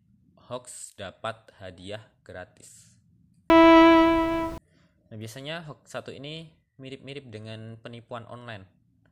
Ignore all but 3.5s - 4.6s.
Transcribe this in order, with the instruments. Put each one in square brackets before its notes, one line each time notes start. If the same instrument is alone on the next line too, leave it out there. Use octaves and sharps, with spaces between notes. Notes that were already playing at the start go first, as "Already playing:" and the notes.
Already playing: [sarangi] E4